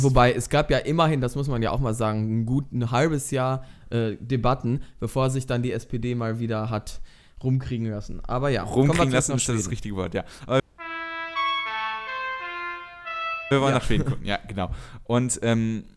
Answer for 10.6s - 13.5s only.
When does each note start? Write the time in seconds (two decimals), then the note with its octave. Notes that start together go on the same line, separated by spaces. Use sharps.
10.80 E4
11.36 C#6
11.66 A3
12.07 C5
12.41 F4
13.06 E5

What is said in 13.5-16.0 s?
wir wollen ja. nach Schweden gucken, ja, genau. Und ähm,